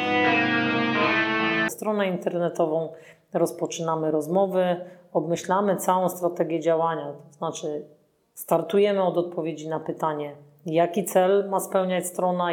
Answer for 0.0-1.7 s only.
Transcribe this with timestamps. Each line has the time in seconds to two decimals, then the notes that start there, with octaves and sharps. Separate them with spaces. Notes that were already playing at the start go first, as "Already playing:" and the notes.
Already playing: B1 G#2 F3 B3
0.25 C3 A#3
0.62 C#2
0.95 G#3
1.01 A2 A3
1.40 A1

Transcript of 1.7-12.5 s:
stronę internetową, rozpoczynamy rozmowy, obmyślamy całą strategię działania, to znaczy startujemy od odpowiedzi na pytanie, jaki cel ma spełniać strona,